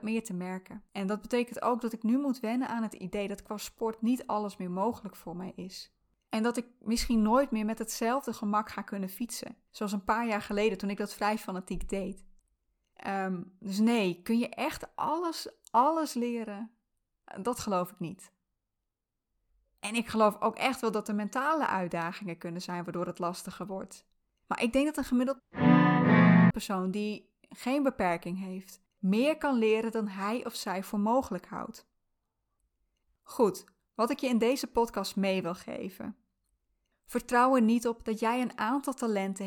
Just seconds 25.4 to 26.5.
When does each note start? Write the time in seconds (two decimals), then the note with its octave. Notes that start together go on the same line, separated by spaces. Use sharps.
25.55 D3 F3 B3
26.01 B2 F3 G#3 A3